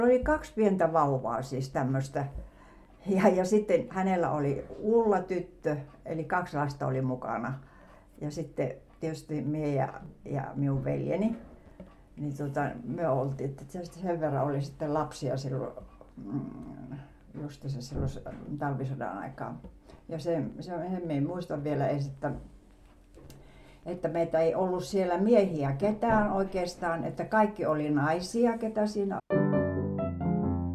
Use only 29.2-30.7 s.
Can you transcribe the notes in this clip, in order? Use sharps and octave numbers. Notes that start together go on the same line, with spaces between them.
D3 G3 B3 D5
F#2 D5
D3 G3 B3
F2 E5
D3 F3 G#3 F5
F2